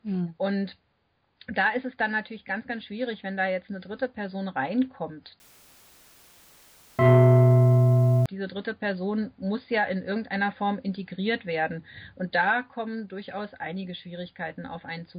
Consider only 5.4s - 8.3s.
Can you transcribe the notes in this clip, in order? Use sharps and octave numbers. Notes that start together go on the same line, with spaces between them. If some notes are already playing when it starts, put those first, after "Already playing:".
B2 E5 C6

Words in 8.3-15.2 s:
Diese dritte Person muss ja in irgendeiner Form integriert werden. Und da kommen durchaus einige Schwierigkeiten auf einen zu.